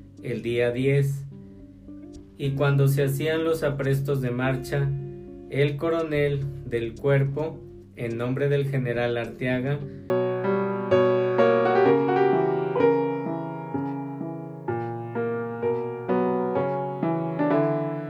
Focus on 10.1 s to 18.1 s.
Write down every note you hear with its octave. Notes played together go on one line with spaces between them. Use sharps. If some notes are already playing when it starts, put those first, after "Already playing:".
Already playing: B2 F#3 C#5
G3
B2 C#5
A#3 C#5
F#4
G4
C#3 A#4
F#4
G4
E3
B4
C#3 A#4
E3
C#3
E3
A#2
A#3
B2 A#4
F#3 B3
C#3 C#4
E3
D4
D3 E4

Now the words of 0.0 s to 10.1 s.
el día 10. Y cuando se hacían los aprestos de marcha, el coronel del cuerpo, en nombre del general Arteaga,